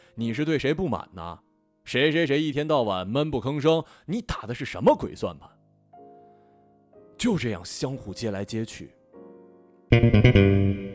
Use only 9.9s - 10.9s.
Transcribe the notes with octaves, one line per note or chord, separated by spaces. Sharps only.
A#2
A#2
G#2
B2
G2